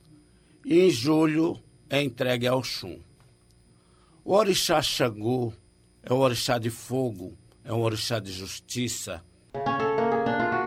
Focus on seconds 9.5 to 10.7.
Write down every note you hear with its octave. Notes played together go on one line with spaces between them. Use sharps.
C#3
C#4
A4
A#3
G#4
D4
F4
F#4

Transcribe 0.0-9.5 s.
E em julho é entregue ao Xum. O orixá Xangô é um orixá de fogo, é um orixá de justiça,